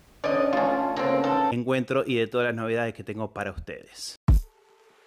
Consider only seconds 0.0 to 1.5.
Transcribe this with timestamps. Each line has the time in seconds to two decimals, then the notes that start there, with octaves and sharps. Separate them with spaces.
0.24 D3 C#4 D5 D#5
0.53 A3 C#4 F4
0.96 C#3 A#3 C4 A4 B4
1.24 D#4 A4